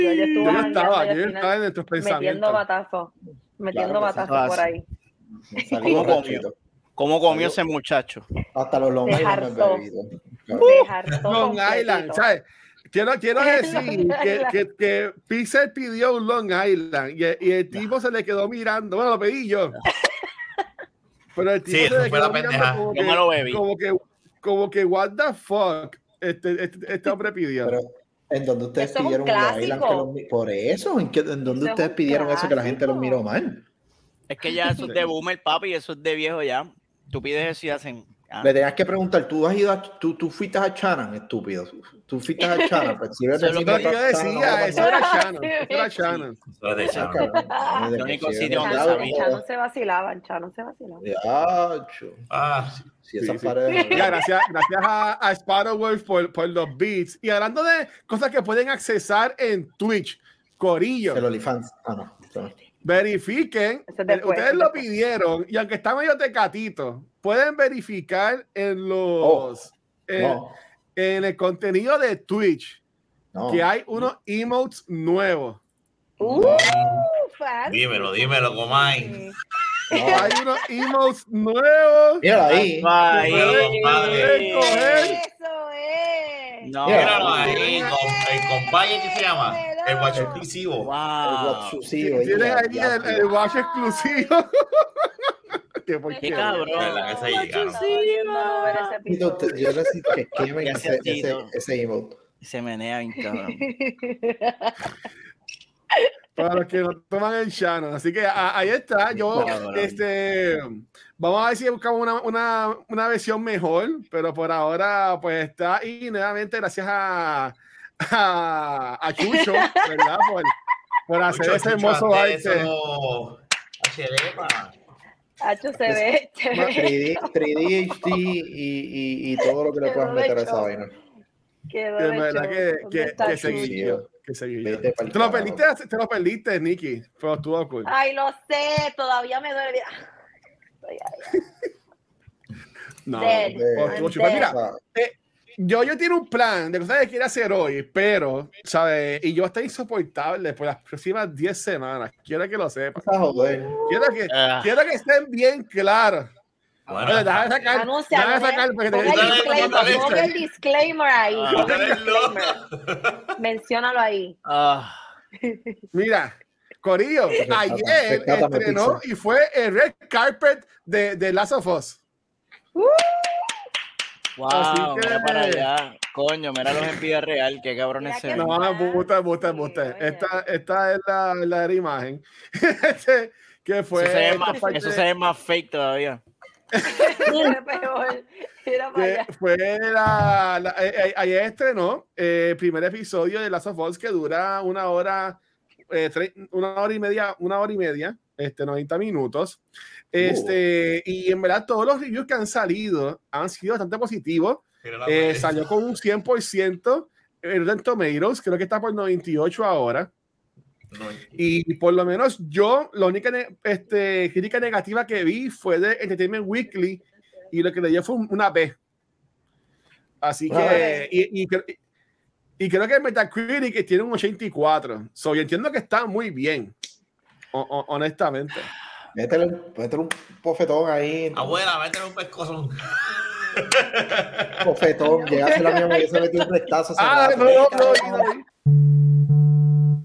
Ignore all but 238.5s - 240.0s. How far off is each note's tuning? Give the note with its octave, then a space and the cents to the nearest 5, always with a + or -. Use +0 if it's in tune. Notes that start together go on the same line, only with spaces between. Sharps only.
D3 -20
D3 +10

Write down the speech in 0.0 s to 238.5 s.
yo, yo Yo estaba, yo estaba en metiendo pensamientos. batazos, metiendo Claro sí. batazos por ahí. Salí ¿Cómo borrachito. ¿Cómo comió ese muchacho? Hasta los Long Island todo Long Island. ¿sabes? Quiero, quiero decir que, que, que Pixel pidió un Long Island y, y el tipo se le quedó mirando. Bueno, lo pedí yo. Pero el tipo Sí, se le fue quedó la mirando pendeja. como Yo que, me lo bebí. como que, como que, what the fuck, este, este, este hombre pidió. Pero, ¿en dónde ustedes Eso es un pidieron un Long clásico. Island que los Por eso, ¿en, qué, en dónde Eso es ustedes pidieron eso que la gente los miró mal? Es que ya eso es de boomer, papi, eso es de viejo ya. Tú pides eso y hacen. ah, Le tenías que preguntar, ¿tú has ido a, tú, tú fuiste a Chanan, estúpido? ¿Tú fuiste a Chanan? Pues si Eso es lo que yo decía, eso era Sí. Shannon, eso era Shannon. Eso es de Chano. cabrón. El único Si sitio donde sabía. Chano se vacilaban, Chano se vacilaban. Diacho. Ah, esas Sí, sí. paredes. Ya, gracias, gracias a, a Sparrowwolf por, por los beats. Y hablando de cosas que pueden accesar en Twitch, Corillo, El OnlyFans. Ah, no. Verifiquen. Después, ustedes lo pidieron y aunque está medio tecatito, pueden verificar en los en, No, en el contenido de Twitch no. que hay unos emotes nuevos. Uh, dímelo, dímelo, Comay. Hay unos emotes nuevos. Míralo ahí. Coger. Eso es. No, Míralo ahí, el compañero que se llama. El guacho exclusivo. El wow. ahí, Tienes ahí el, el watch exclusivo. Qué Qué porquería. cabrón. Yo necesito que quemen ese, ese, ese emote. Se menea bien cabrón. Para los que no toman el Shannon. Así que a- ahí está. Yo, Cabrón. este, vamos a ver si buscamos una, una, una versión mejor, pero por ahora, pues está. Y nuevamente, gracias a, a, a Chucho, ¿verdad? Por, por hacer Chucho, ese Chucho, hermoso arte. ve. 3D, 3D HD y, y, y todo lo que le puedas meter a esa vaina. Quedó De verdad que, ¿Dónde que, seguí yo. Que seguí yo. Vete pa'l Te lo perdiste, te lo perdiste, Nicky. Pero estuvo cool. Ay, lo sé, todavía me duele. Ay, ay. No, estuvo chulo. Pues dead. Yo, yo tiene un plan de cosas que quiero hacer hoy, pero, ¿sabes? Y yo estoy insoportable por las próximas 10 semanas. Quiero que lo sepan. Joder. Quiero que, Ah. quiero que estén bien claros. Bueno, déjame sacar, Anuncia, déjame sacar, porque te- pon el disclaimer, el ahí. Ah, disclaimer. Menciónalo ahí. Ah, Mira, Corillo, ayer estrenó y fue el red carpet de, de Last of Us. Wow, que- mira para allá. Coño, mira los envíos real, qué cabrones se. No, busta, busta. oye. Esta, esta es la, la de la imagen. Este, que fue Eso se, ve más, parte eso se ve más fake todavía. Mira, peor. Mira para allá. que fue la, la- eh, eh, ayer estrenó eh, el primer episodio de Last of Us que dura una hora, eh, tre- una hora y media, una hora y media, este, 90 minutos. Este, y en verdad todos los reviews que han salido han sido bastante positivos. Eh, salió con un 100% en Rotten Tomatoes, creo que está por 98 ahora. No, Y por lo menos yo, la única ne- este, crítica negativa que vi fue de Entertainment Weekly y lo que le dio fue un- una B. Así que, y, y, y creo que Metacritic tiene un 84. So, yo entiendo que está muy bien, ho- ho- honestamente. Métele, un- métele un bofetón ahí. Abuela, métele un pescozo. Un bofetón. Llegaste a la mía y se metió un restazo. Ah, rato. no, no, no, no, no.